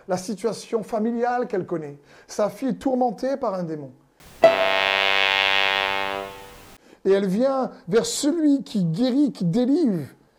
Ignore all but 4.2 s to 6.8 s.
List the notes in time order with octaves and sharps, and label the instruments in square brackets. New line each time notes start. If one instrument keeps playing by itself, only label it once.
[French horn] G2 [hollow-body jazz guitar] E5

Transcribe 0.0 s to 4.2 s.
la situation familiale qu'elle connaît. Sa fille est tourmentée par un démon.